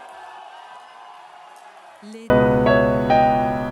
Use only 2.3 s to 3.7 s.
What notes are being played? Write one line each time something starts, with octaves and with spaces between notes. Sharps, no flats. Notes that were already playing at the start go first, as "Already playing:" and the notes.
Already playing: C#2 B2 G#3 B3 B4 D#5
C#5 E5
D#5 G5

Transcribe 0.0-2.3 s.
Les